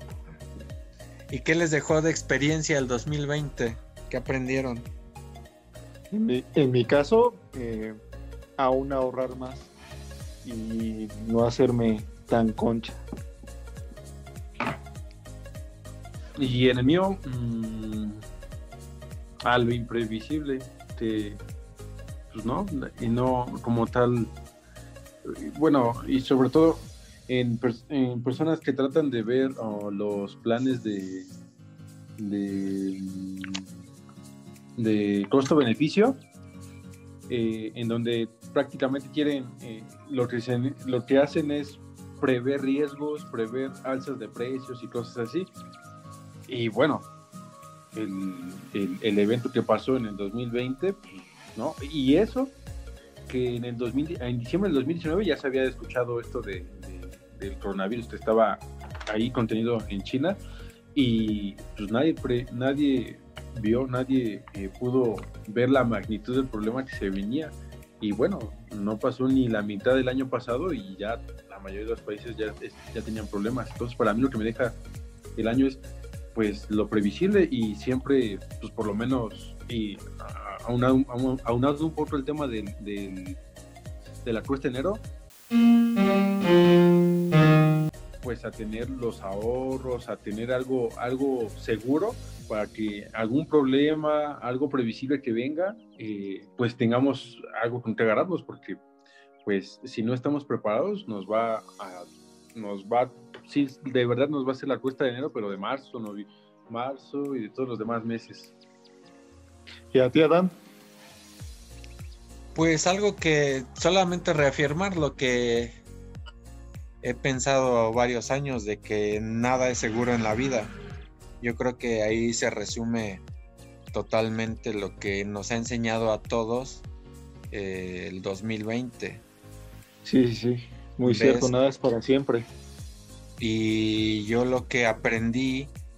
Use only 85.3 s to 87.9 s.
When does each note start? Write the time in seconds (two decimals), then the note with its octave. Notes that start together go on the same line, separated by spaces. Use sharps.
85.51 A#3
85.97 G3
86.42 F3
87.32 D#3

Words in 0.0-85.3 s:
¿Y qué les dejó de experiencia el 2020? ¿Qué aprendieron? En mi, en mi caso, eh, aún ahorrar más y no hacerme tan concha. Y en el mío, mmm, a lo imprevisible, te, pues no, y no como tal, bueno, y sobre todo en, en personas que tratan de ver los planes de, de, de costo-beneficio, eh, en donde prácticamente quieren, eh, lo, que se, lo que hacen es prever riesgos, prever alzas de precios y cosas así. Y bueno, el, el, evento que pasó en el 2020, ¿no? Y eso, que en el 2000, en diciembre del 2019 ya se había escuchado esto de, del coronavirus que estaba ahí contenido en China y pues nadie, pre, nadie vio, nadie eh, pudo ver la magnitud del problema que se venía. Y bueno, no pasó ni la mitad del año pasado y ya la mayoría de los países ya, ya tenían problemas. Entonces, para mí lo que me deja el año es pues lo previsible y siempre, pues por lo menos, y aunado, aunado un poco el tema del, del, de la cuesta de enero,